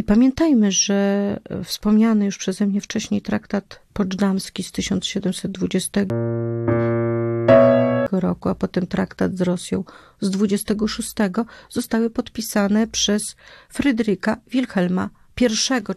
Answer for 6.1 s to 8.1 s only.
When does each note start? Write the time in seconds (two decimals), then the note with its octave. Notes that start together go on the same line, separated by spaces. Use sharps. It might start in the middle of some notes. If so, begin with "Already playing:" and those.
Already playing: A#2
6.68 A#2
7.48 B2 C#5 E5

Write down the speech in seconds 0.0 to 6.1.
pamiętajmy, że wspomniany już przeze mnie wcześniej traktat poczdamski z 1720